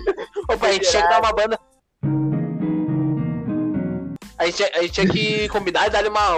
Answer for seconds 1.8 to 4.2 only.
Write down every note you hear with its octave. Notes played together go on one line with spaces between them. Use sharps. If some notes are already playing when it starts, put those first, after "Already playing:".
C#3 G#3 D#4 A#4
E3 A#3 C#4 G#4 D#5
F#3 A#3 D#4 G#4 B4
C#3 E3 G#3 D#4 A#4
E2 B2 A#3
B2 G#3 D#4
E2 B2 F#3 C#4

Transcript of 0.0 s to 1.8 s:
Ô, pai, a gente tinha que dar uma banda.